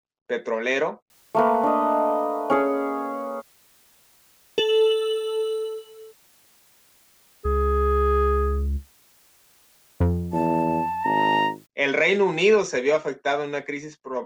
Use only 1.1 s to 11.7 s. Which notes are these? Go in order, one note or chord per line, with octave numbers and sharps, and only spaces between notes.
A3 A#3 B4
D4 D#5
C#4 G#4 C#5
A4 F#7
C#2 G#4
F2
E2 A5
G#1 A#5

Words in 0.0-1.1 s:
petrolero.